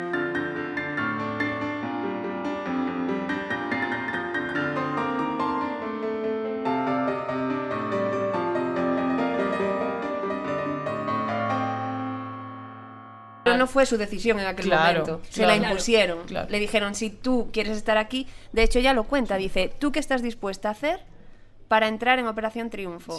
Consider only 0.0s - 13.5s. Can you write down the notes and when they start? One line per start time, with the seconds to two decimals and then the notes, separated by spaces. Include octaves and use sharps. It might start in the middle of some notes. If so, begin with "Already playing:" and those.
Already playing: F3 G6 A#6
0.13 D3 F6 A6
0.35 D3 G6 A#6
0.56 D3
0.77 D4 A6 C7
0.97 A2 F6 A6
1.19 D4
1.40 D4 A6 C7
1.61 D4
1.83 A#2
2.03 G3
2.24 G3
2.45 D4
2.66 F2
2.87 F2
3.09 G3
3.29 D4 G6 A#6
3.50 A#2 G6 A#6
3.71 A#2 A6 C7
3.82 A6
3.92 A#2 G6 A#6
4.08 A6
4.13 F3 G6 A#6
4.34 D3 G6 A#6
4.49 G6
4.55 D3 F6 A6
4.76 C4 C6 D#6
4.97 A#3 A#5 D6
5.19 D#3 A#5 D6
5.39 A#3 A5 C6
5.61 D4
5.82 A3
6.03 A3
6.24 A3
6.45 C4
6.65 C3 F5 A5
6.87 C3 D5 F5
7.08 C3 D#5
7.29 C3 D#5
7.50 D4 D5
7.71 A2 D#5
7.92 G3 D5
8.13 G3 D5
8.34 F3 F5 A5
8.55 C3 D#5
8.76 F2 D5
8.97 F2 D#5
9.10 D#5
9.18 A#3 D5 F5
9.34 D5
9.39 G3 D#5
9.53 D#5
9.60 G3 D5
9.81 A#3 D#5
10.02 D4 D5
10.23 G3
10.30 D#5
10.44 D3 D5
10.58 D#5
10.66 D3
10.86 A2 D#5
11.08 A2 D#5
11.28 A2 D5 F5
11.49 C4 D#5 G5